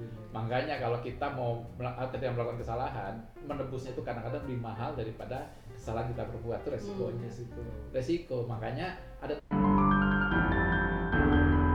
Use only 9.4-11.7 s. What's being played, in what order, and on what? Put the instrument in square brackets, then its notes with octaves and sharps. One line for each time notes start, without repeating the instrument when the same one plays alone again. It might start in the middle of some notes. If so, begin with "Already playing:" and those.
[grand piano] G1 G2 D3 B5
C6
D6
G6
F6
G6
F6
G1 F2 E3 G3 G6
A6
G6
E1 E2 D3 G6
G6
B5